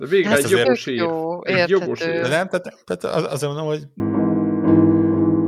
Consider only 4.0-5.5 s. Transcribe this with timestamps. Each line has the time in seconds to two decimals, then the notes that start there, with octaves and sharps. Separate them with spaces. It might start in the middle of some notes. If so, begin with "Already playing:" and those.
Already playing: G#1 G#2 E3
4.14 G#1 G#2 E3
4.64 G#1 G#2 E3
5.13 G#1 G#2 E3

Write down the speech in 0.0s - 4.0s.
De végre egy jogos ér. Jó, egy jogos ér. De nem, tehát, tehát az, azért mondom, hogy